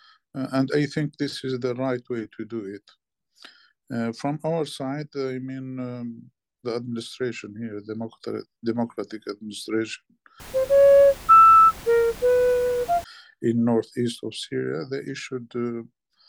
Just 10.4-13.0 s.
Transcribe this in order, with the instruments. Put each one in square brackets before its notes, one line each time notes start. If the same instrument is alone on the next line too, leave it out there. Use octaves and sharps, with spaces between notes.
[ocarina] C5
C#5
E6
A#4
B4
F5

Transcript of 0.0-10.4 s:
Uh, and I think this is the right way to do it. Uh, from our side, I mean, um, the administration here, democratic, democratic administration